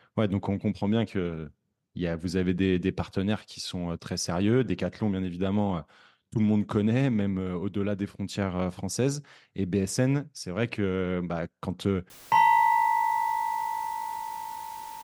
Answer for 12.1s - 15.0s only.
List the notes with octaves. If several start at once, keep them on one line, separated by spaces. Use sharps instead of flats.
A5 A#5 C6 B6